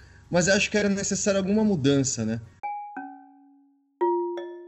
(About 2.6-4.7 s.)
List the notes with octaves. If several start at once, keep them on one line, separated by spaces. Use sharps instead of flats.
G#5
C#4
F4
D#5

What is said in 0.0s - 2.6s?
Mas acho que era necessária alguma mudança, né?